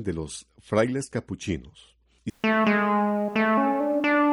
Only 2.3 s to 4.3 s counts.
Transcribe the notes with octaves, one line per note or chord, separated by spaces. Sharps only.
A3
G#3
A3
C#4
D4
D4